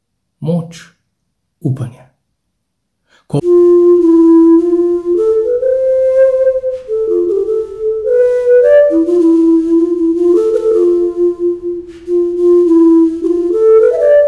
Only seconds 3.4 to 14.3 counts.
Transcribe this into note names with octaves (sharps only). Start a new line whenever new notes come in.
F4
E4
F4
A4
B4
C5
A4
F4
A4
G4
A4
C5
B4
D5
E4
F4
E4
F4
E4
F4
A4
B4
A4
F4
F4
F4
E4
G4
F4
A4
B4
E5
D5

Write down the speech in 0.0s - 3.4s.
moč, upanje. Ko